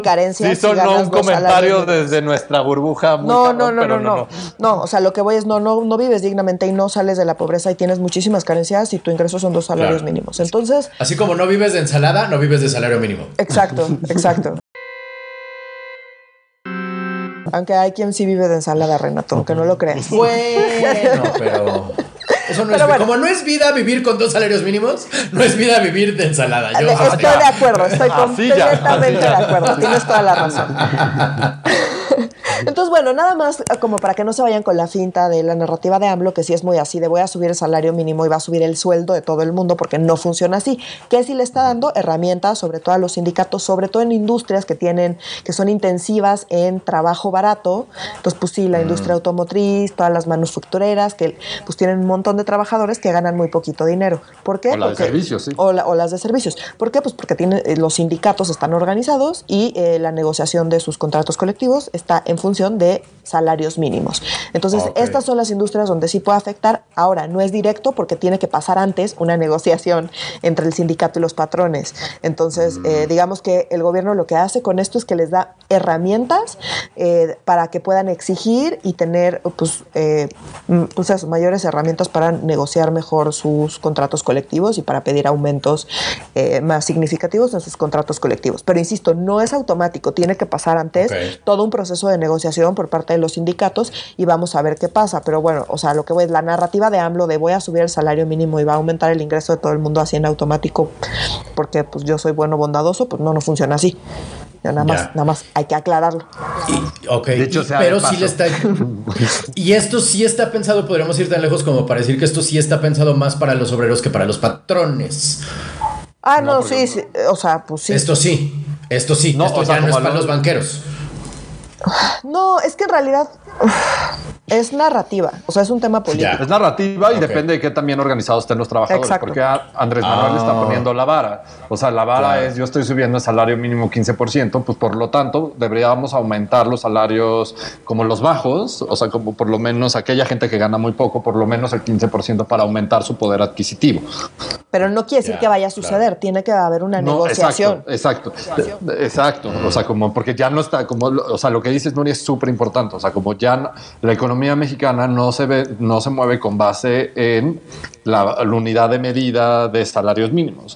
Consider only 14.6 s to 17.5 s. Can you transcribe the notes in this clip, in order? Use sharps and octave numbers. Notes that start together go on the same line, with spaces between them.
B4 C5
F#3 C4 G4 E6